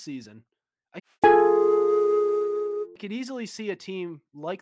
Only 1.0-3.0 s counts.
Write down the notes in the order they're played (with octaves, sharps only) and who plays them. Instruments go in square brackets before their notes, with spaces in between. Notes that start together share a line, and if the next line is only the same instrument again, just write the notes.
[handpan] F4 A4 [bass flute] G#4 [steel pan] G#5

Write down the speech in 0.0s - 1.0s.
season, I